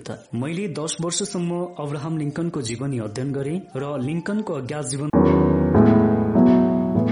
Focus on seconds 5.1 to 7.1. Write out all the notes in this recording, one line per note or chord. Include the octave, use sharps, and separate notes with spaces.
E2 D#3 F#3 C#4
A2 G#3 B3
B2 F#3 B3 E4
A2 E3 B3